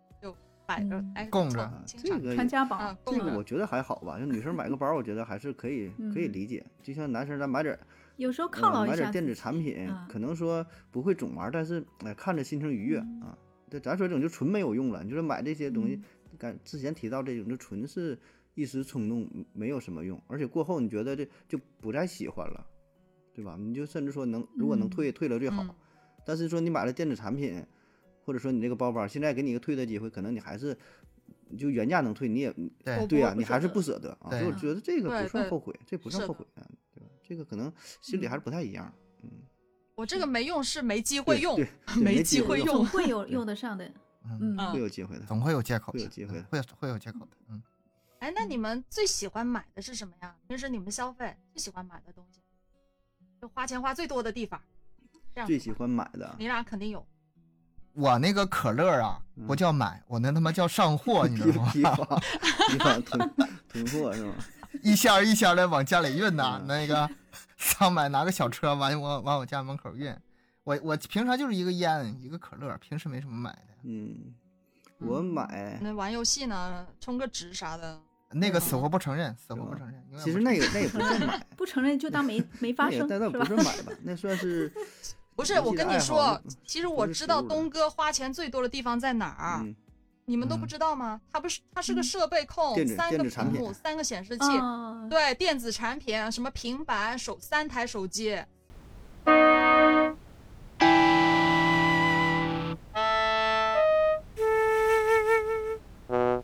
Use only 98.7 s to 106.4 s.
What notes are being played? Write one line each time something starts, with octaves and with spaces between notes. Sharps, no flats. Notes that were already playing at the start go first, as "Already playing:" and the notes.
B3 C#4 D#4
E3 D4 E4 G5 G#5 B5
E5 A5
D#5
A4
B2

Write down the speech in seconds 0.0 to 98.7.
就摆着供着这个传家宝。啊，这个我觉得还好吧，就女生买个包，我觉得还是可以可以嗯理解。就像男生咱买点儿有时候犒呃劳一下买点电子产品，嗯可能说不会总玩，但是哎看着心情愉悦啊。这咱说这种就纯没有用了，你就是买这些东西，刚之前提到这种就纯是一时冲动，没有什么用，而且过后你觉得这就不再喜欢了，对吧？你就甚至说能如果能嗯退退了最好，嗯但是说你买了电子产品，或者说你这个包包，现在给你一个退的机会，可能你还是就原价能退，你也对呀、不你还是不舍得啊。所以我觉得这个不算后悔，这不算后悔啊，对吧？这个可能心里还是不太一样。嗯，我这个没用是没机会用对，没没机会用总。会有用得上的。嗯，会有机会的。总会有借口，会有机会的嗯会有会有借口的，嗯。哎，那你们最喜欢买的是什么呀？平时你们消费最喜欢买的东西，就花钱花最多的地方。这样最喜欢买的，你俩肯定有。我那个可乐啊，嗯不叫买，我那他妈叫上货， 你知道吗？批发批发囤囤货是吗？一箱一箱的往家里运呐，嗯那个上买拿个小车完往往我家门口运。我我平常就是一个烟一个可乐，平时没什么买的。嗯，我买，那玩游戏呢，充个值啥的。那个嗯死活不承认，死活不承认。其实那个那也不算买，不承认就当没没发生，那那不？是买吧？那算是不是，我跟你说，其实我知道东哥花钱最多的地方在哪儿，嗯你们都不嗯知道吗？他不是，他是个设备控三个产品屏幕，三个显示器，啊，对，电子产品，什么平板、手三台手机，啊